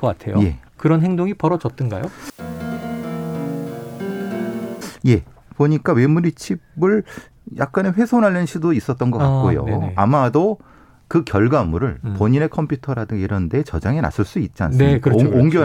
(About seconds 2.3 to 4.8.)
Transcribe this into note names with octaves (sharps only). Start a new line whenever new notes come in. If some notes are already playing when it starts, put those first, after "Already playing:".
E2 A#3
A#3
G#3
A#3
E3
C#3
A#2
G3
B3
A#3
A#2 A3
A3
G3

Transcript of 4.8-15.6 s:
예. 보니까 메모리 칩을 약간의 훼손하려는 시도 있었던 것 아, 같고요. 네네. 아마도 그 결과물을 음. 본인의 컴퓨터라든가 이런 데 저장해 놨을 수 있지 않습니까? 네, 그렇죠, 옮- 그렇죠. 옮겨